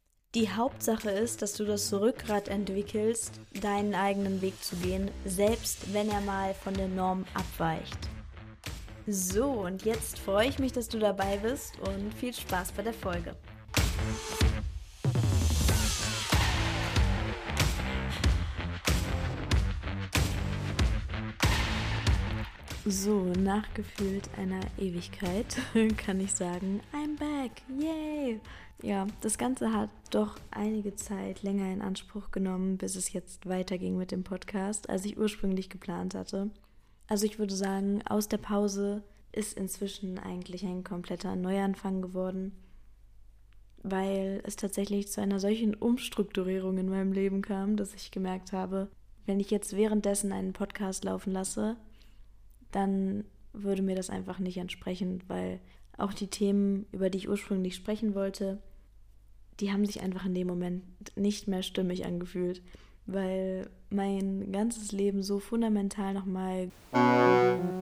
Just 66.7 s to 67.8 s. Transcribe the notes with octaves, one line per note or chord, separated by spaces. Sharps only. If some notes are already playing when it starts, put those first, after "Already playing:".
B2 C#4
F#4
F#3
F#3
F3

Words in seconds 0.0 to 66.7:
Die Hauptsache ist, dass du das Rückgrat entwickelst, deinen eigenen Weg zu gehen, selbst wenn er mal von der Norm abweicht. So, und jetzt freue ich mich, dass du dabei bist und viel Spaß bei der Folge. So, nachgefühlt einer Ewigkeit kann ich sagen, I'm back, yay! Ja, das Ganze hat doch einige Zeit länger in Anspruch genommen, bis es jetzt weiterging mit dem Podcast, als ich ursprünglich geplant hatte. Also ich würde sagen, aus der Pause ist inzwischen eigentlich ein kompletter Neuanfang geworden, weil es tatsächlich zu einer solchen Umstrukturierung in meinem Leben kam, dass ich gemerkt habe, wenn ich jetzt währenddessen einen Podcast laufen lasse, dann würde mir das einfach nicht entsprechen, weil auch die Themen, über die ich ursprünglich sprechen wollte, die haben sich einfach in dem Moment nicht mehr stimmig angefühlt, weil mein ganzes Leben so fundamental nochmal